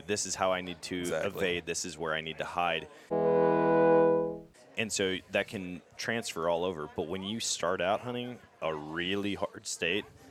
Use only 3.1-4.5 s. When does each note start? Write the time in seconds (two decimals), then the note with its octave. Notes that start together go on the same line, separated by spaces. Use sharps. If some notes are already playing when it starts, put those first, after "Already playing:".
Already playing: E2 E3 G#3
3.19 B4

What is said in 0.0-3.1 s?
This is how I need to Exactly. evade. This is where I need to hide.